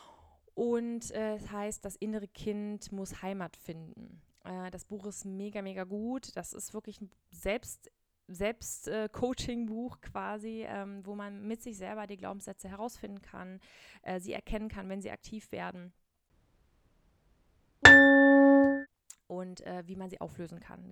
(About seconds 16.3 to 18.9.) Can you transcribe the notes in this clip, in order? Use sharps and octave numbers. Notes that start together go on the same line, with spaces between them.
C#4 A6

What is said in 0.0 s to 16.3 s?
Und äh, es heißt, das innere Kind muss Heimat finden. Äh, das Buch ist mega, mega gut. Das ist wirklich ein Selbst- Selbst-Coaching-Buch quasi, ähm, wo man mit sich selber die Glaubenssätze herausfinden kann, äh, sie erkennen kann, wenn sie aktiv werden